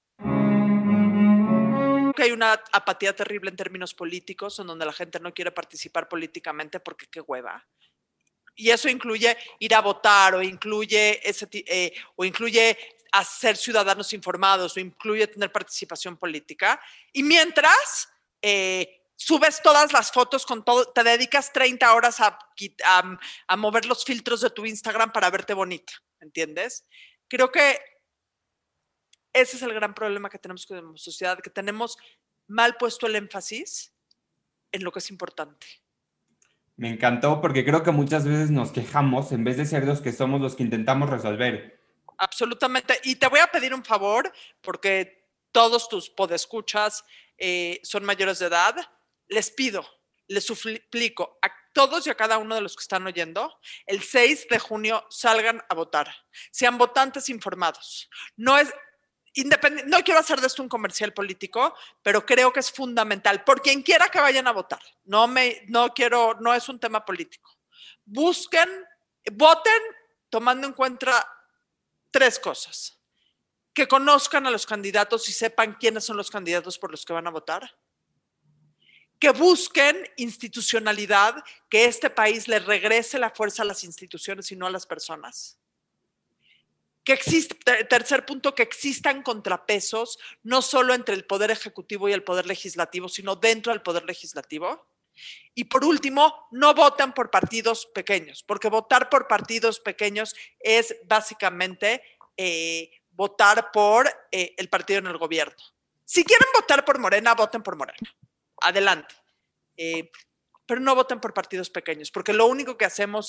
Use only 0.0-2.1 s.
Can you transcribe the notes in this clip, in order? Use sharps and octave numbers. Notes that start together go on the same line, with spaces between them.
D#2 C#3 E3 G#3
A2 F#3 G#3
G#3
D#2 C#3 F#3 A3
C#4